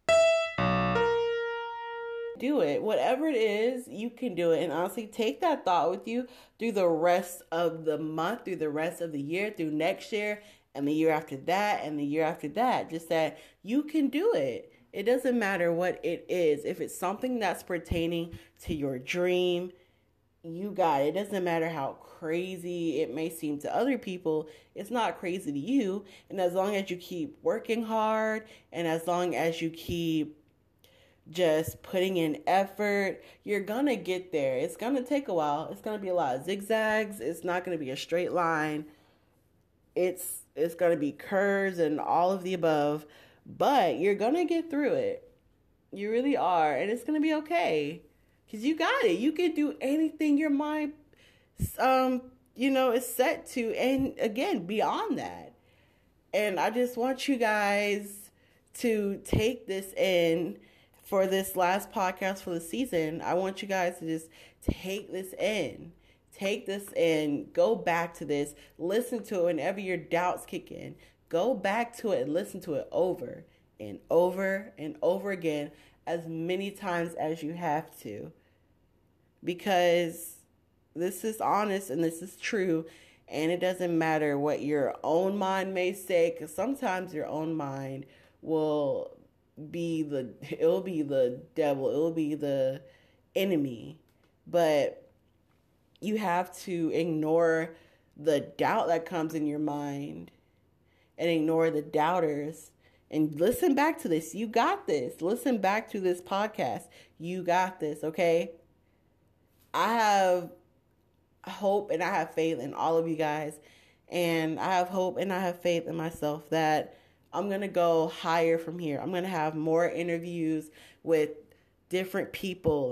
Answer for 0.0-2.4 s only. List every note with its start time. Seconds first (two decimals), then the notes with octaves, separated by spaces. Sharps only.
0.09 E5
0.58 B1
0.95 A#4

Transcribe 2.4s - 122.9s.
do it. Whatever it is, you can do it. And honestly, take that thought with you through the rest of the month, through the rest of the year, through next year, and the year after that, and the year after that. Just that you can do it. It doesn't matter what it is. If it's something that's pertaining to your dream, you got it. Doesn't matter how crazy it may seem to other people, it's not crazy to you. And as long as you keep working hard and as long as you keep just putting in effort, you're gonna get there. It's gonna take a while. It's gonna be a lot of zigzags. It's not gonna be a straight line. It's it's gonna be curves and all of the above. But you're to get through it. You really are. And it's to be okay. Because you got it. You can do anything your mind, um, you know, is set to. And again, beyond that. And I just want you guys to take this in for this last podcast for the season. I want you guys to just take this in. Take this in. Go back to this. Listen to it whenever your doubts kick in. Go back to it and listen to it over and over and over again as many times as you have to. Because this is honest and this is true. And it doesn't matter what your own mind may say, because sometimes your own mind will be the it'll be the devil, it'll be the enemy. But you have to ignore the doubt that comes in your mind and ignore the doubters and listen back to this. You got this. Listen back to this podcast. You got this, okay? I have hope and I have faith in all of you guys. And I have hope and I have faith in myself that I'm going to go higher from here. I'm going to have more interviews with different people